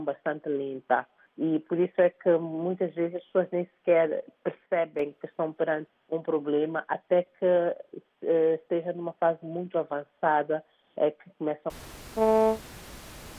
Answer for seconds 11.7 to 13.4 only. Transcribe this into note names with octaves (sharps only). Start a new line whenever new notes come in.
A3